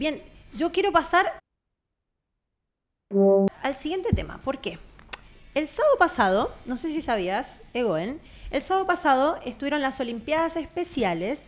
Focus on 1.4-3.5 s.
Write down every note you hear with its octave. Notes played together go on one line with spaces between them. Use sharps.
G3